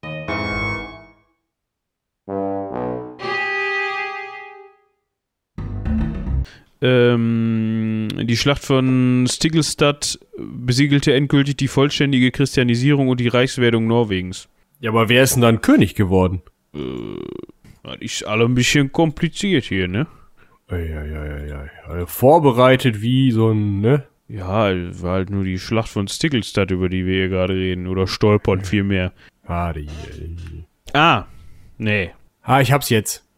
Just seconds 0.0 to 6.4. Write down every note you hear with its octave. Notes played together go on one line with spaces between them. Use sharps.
D#2 D#5
F2 G#2 E3 C#6
G#1
G2
B1
G4 G#4
G1
D2
D#3 E4
F#3
C2 F#2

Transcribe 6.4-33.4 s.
ähm, die Schlacht von Stiglestad besiegelte endgültig die vollständige Christianisierung und die Reichswerdung Norwegens. Ja, aber wer ist denn dann König geworden? Das ist alle ein bisschen kompliziert hier, ne? Eieieiei. Also vorbereitet wie so ein, ne? Ja, war halt nur die Schlacht von Stiglestad, über die wir hier gerade reden. Oder stolpern vielmehr. Hier. Ah, nee. Ah, ich hab's jetzt.